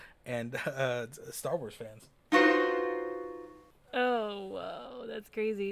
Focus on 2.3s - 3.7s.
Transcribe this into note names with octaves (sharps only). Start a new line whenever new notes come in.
D#4 F4 F#4 B4 C5